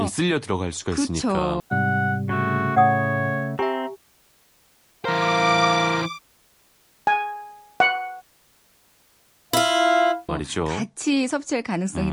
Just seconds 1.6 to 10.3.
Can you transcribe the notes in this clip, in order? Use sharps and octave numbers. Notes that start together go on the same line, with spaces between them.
G#2 C3 G3 F#5
C#3 A3 F#4
A2 C#5 F#5 D#6
C4 G4 E5 G#5 A#5
E3 A#4 C5 F5 D6
G#5
F#5
E4 F4 F5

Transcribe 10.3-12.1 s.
말이죠. 같이 섭취할 가능성이 음.